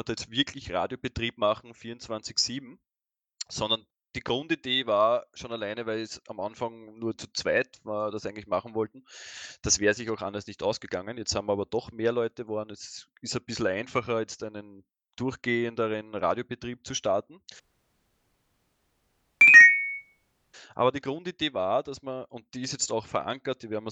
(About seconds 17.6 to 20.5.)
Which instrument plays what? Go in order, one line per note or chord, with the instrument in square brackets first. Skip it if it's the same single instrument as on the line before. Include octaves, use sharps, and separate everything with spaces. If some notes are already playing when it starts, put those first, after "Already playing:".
[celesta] D7
D#7
A#6
C#7